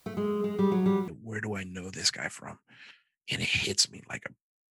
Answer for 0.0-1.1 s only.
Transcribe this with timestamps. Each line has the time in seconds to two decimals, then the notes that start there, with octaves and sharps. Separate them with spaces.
0.06 A3
0.17 G#3
0.44 G#3
0.59 G3
0.72 F#3
0.86 G3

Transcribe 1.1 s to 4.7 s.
Where do I know this guy from? And it hits me like a